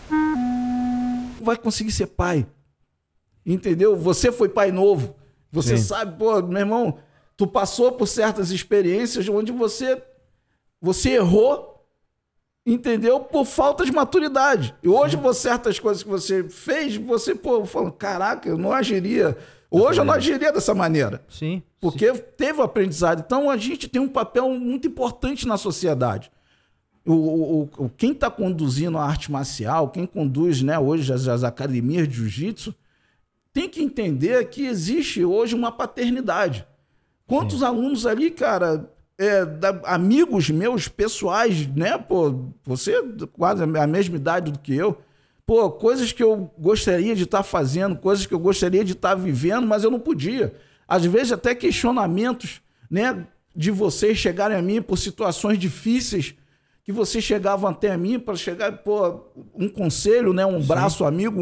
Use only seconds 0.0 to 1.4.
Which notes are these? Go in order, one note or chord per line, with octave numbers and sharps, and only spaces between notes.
D#4
B3